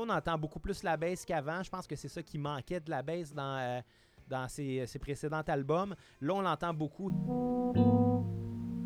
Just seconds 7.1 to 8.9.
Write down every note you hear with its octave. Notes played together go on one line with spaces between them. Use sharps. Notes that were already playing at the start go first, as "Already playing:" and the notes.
Already playing: D#3 F#3 A#3
B3
G#2 F3 A#3 B3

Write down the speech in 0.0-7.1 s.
On entend beaucoup plus la baisse qu'avant. Je pense que c'est ça qui manquait de la baisse dans, euh, dans ses, précédents albums. Là, on l'entend beaucoup.